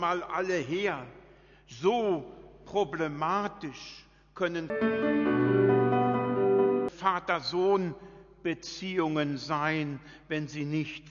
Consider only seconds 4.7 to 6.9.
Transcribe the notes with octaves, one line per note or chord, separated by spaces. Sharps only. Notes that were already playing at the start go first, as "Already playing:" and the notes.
Already playing: A3 A4 D5
A3
D4
B2
G3
B3
B3
B3
G3
B3